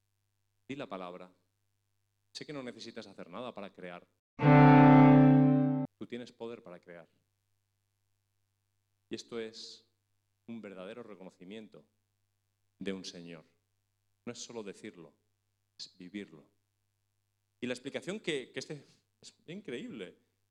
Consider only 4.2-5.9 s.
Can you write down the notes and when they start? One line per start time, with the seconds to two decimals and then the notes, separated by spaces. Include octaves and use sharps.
4.42 D3 C4